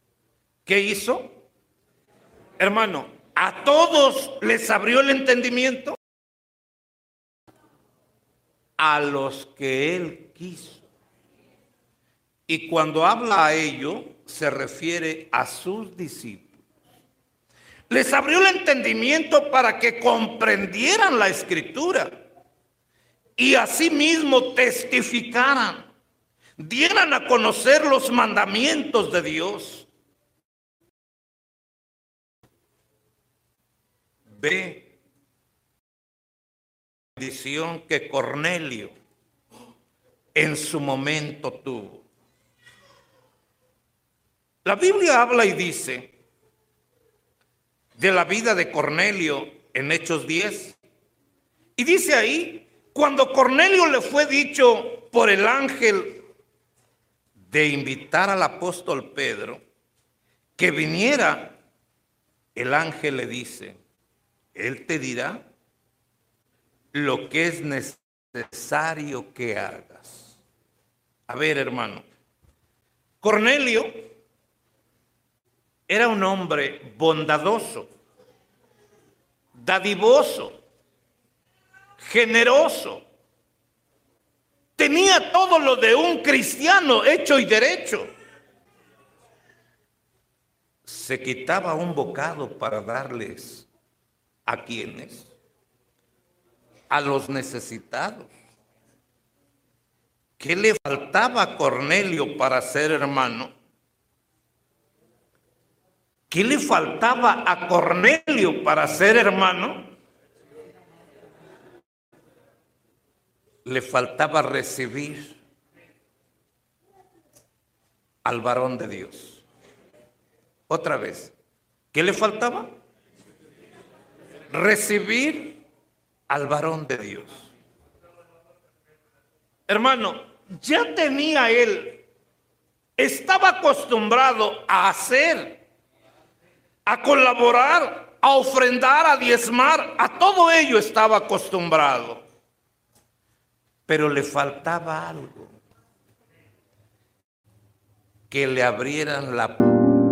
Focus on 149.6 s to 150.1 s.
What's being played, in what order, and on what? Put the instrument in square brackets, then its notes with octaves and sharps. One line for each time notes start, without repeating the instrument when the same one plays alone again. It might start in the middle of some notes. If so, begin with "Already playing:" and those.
Already playing: [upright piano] A#2 G3 A#3 D4 F4 [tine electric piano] B3
[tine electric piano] C#4